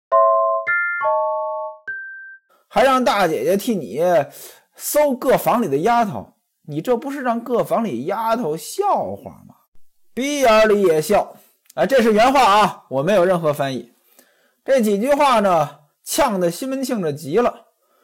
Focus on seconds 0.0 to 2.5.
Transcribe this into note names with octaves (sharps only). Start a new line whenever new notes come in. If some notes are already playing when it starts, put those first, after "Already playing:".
C#5 E5 C6
F6 A6 C7
D#5 A5 C#6
G6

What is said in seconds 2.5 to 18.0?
还让大姐姐替你搜各房里的丫头，你这不是让各房里丫头笑话吗？鼻眼里也笑。啊，这是原话啊，我没有任何翻译。这几句话呢，呛得西门庆这急了，